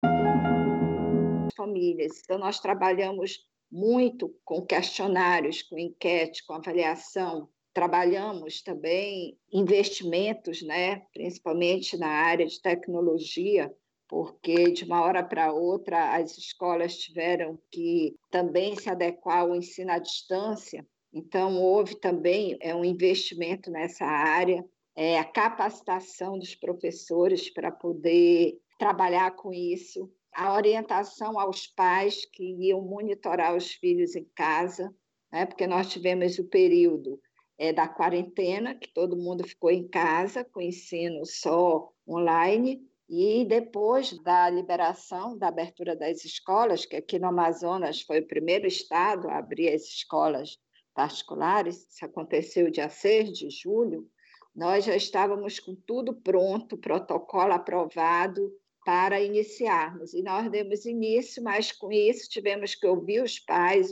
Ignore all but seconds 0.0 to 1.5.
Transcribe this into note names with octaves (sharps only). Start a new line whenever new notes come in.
E2 F5
G#3
G#5
E2
F5
E2
E2
E2
G#3
E2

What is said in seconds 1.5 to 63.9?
famílias. Então, nós trabalhamos muito com questionários, com enquete, com avaliação. Trabalhamos também investimentos, né, principalmente na área de tecnologia, porque de uma hora para outra as escolas tiveram que também se adequar ao ensino à distância. Então, houve também é, um investimento nessa área, é, a capacitação dos professores para poder trabalhar com isso, a orientação aos pais que iam monitorar os filhos em casa, né, porque nós tivemos o período é, da quarentena, que todo mundo ficou em casa, com ensino só online, e depois da liberação, da abertura das escolas, que aqui no Amazonas foi o primeiro estado a abrir as escolas particulares, isso aconteceu dia 6 de julho, nós já estávamos com tudo pronto, protocolo aprovado para iniciarmos. E nós demos início, mas com isso tivemos que ouvir os pais,